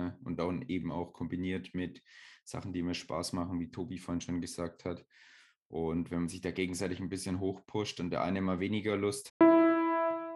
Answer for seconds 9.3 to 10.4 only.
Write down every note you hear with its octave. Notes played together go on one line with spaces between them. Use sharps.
E4